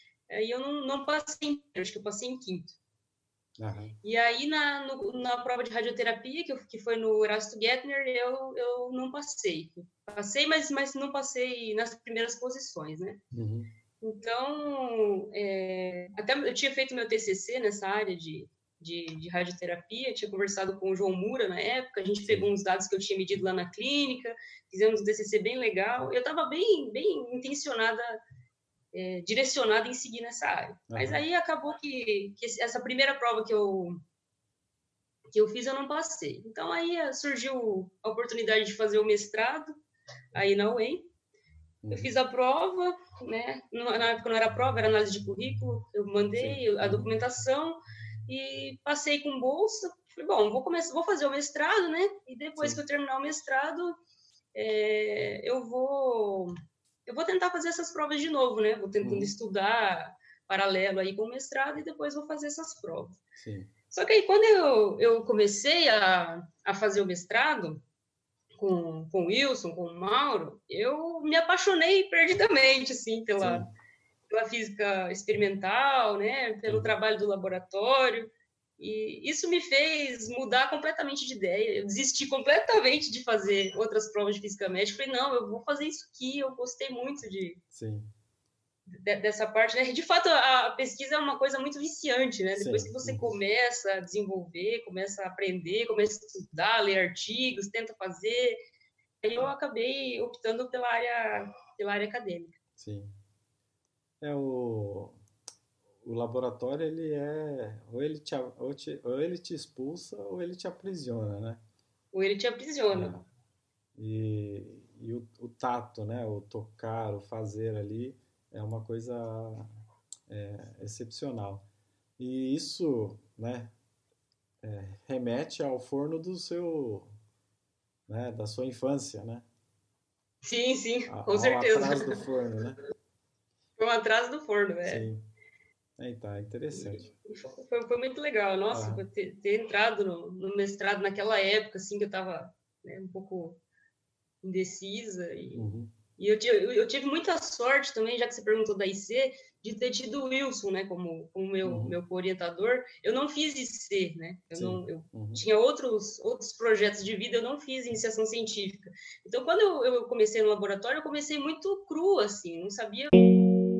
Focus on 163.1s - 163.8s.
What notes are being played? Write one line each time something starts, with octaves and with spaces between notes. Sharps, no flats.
F#3 A#3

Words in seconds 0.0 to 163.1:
e eu não, não passei, acho que eu passei em quinto. Uhum. E aí, na, no, na prova de radioterapia, que, eu, que foi no Erasto Gettner, eu, eu não passei. Passei, mas, mas não passei nas primeiras posições, né? Uhum. Então, é, até eu tinha feito meu TCC nessa área de, de, de, radioterapia, tinha conversado com o João Mura na época, a gente pegou uns dados que eu tinha medido lá na clínica, fizemos um TCC bem legal, eu estava bem, bem intencionada, é, direcionada em seguir nessa área. Uhum. Mas aí acabou que, que, essa primeira prova que eu, que eu fiz, eu não passei. Então aí surgiu a oportunidade de fazer o mestrado aí na UEM, eu fiz a prova, né? Na época não era prova, era análise de currículo. Eu mandei a documentação e passei com bolsa. Falei, bom, vou começar, vou fazer o mestrado, né? E depois Sim. que eu terminar o mestrado, é, eu vou eu vou tentar fazer essas provas de novo, né? Vou tentando uhum. estudar paralelo aí com o mestrado e depois vou fazer essas provas. Sim. Só que aí quando eu, eu comecei a, a fazer o mestrado, com, com o Wilson, com o Mauro, eu me apaixonei perdidamente, assim, pela, pela física experimental, né, pelo trabalho do laboratório, e isso me fez mudar completamente de ideia. Eu desisti completamente de fazer outras provas de física médica. Falei, não, eu vou fazer isso aqui. Eu gostei muito de, Sim dessa parte, né? De fato, a pesquisa é uma coisa muito viciante, né? Depois sim, que você começa a desenvolver, começa a aprender, começa a estudar, ler artigos, tenta fazer, aí eu acabei optando pela área, pela área acadêmica. Sim. É o, o laboratório, ele é, ou ele te, ou, te, ou ele te expulsa ou ele te aprisiona, né? Ou ele te aprisiona. É. E, e o, o tato, né? O tocar, o fazer ali é uma coisa é, excepcional. E isso, né, é, remete ao forno do seu, né, da sua infância, né? Sim, sim, com a, certeza. atraso do forno, né? Foi um atraso do forno, é. Sim. Então, é interessante. Foi, foi muito legal, nossa, ah. ter, ter, entrado no, no, mestrado naquela época, assim, que eu estava né, um pouco indecisa e... Uhum e eu, eu, eu, tive muita sorte também, já que você perguntou da IC, de ter tido o Wilson, né, como, como meu, uhum. meu orientador. Eu não fiz IC, né? Eu, não, eu uhum. tinha outros, outros projetos de vida, eu não fiz iniciação científica. Então, quando eu, eu comecei no laboratório, eu comecei muito cru, assim, não sabia...